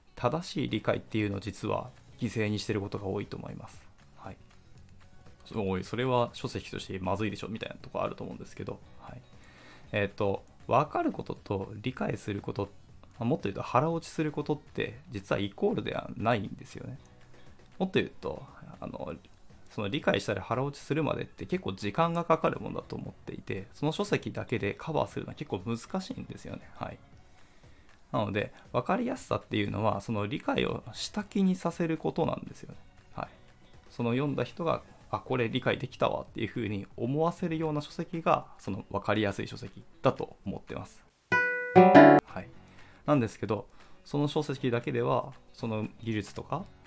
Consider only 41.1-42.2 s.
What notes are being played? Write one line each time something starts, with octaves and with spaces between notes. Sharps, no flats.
B4
F#3 G3
D3 C#4 E4 F4